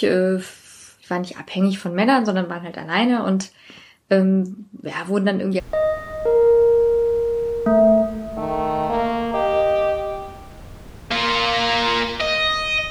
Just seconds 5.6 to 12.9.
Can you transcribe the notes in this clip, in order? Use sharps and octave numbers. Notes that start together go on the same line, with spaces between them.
D#5
A#4
A3
D#3 A3
A#3
G4 D#5
A#3 F4
D#5